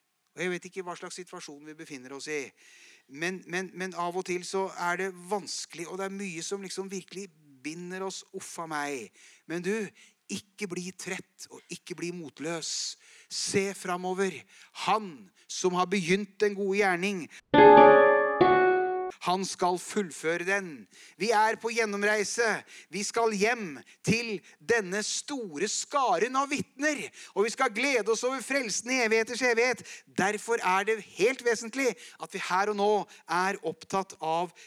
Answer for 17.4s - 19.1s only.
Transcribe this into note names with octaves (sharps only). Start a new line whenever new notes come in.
D4 G#4
C#4 D5
F#4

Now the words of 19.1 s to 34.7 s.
han skal fullføre den. Vi er på gjennomreise. Vi skal hjem til denne store skaren av vitner. Og vi skal glede oss over frelsen i evigheters evighet. Derfor er det helt vesentlig at vi her og nå er opptatt av